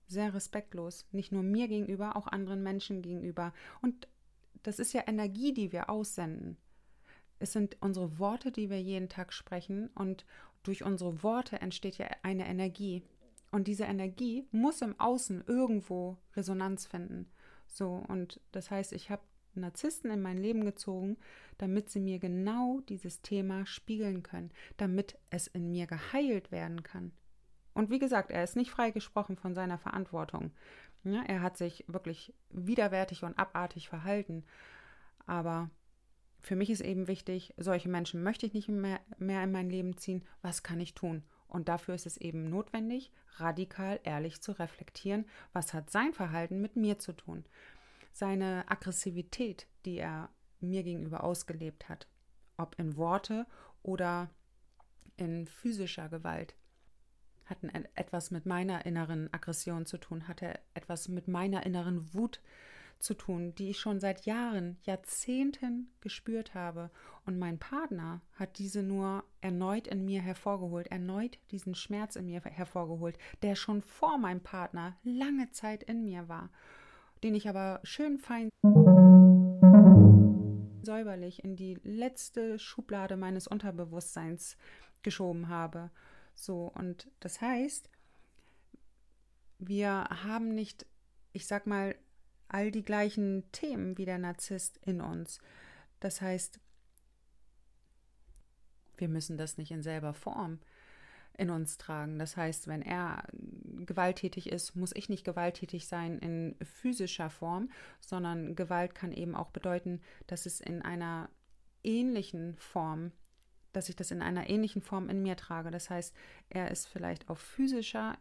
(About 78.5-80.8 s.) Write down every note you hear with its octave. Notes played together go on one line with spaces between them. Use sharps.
G#3
D#3
F#3
F#3
F#3
G#3
F#3
G#2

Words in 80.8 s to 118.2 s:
säuberlich in die letzte Schublade meines Unterbewusstseins geschoben habe. So, und das heißt, wir haben nicht, ich sag mal, all die gleichen Themen wie der Narzisst in uns. Das heißt, wir müssen das nicht in selber Form in uns tragen. Das heißt, wenn er gewalttätig ist, muss ich nicht gewalttätig sein in physischer Form, sondern Gewalt kann eben auch bedeuten, dass es in einer ähnlichen Form dass ich das in einer ähnlichen Form in mir trage. Das heißt, er ist vielleicht auf physischer